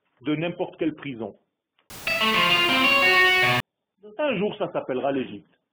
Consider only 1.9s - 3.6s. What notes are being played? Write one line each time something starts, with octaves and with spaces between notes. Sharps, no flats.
E5
A3
F3
F4
C4
C#5
F#4
F#4
B2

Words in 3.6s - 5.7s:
Un jour, ça s'appellera l'Égypte.